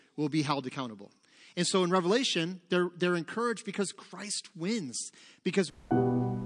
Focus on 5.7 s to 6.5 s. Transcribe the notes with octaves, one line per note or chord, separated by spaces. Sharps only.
B2 G3 B3 F#5